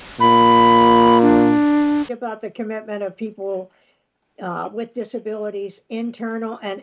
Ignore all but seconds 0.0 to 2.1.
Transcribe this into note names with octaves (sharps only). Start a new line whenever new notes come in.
A#2 B5
D4